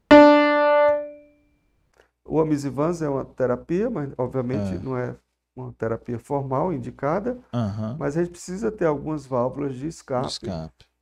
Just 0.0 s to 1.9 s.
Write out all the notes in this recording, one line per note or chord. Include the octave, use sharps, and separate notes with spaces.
D4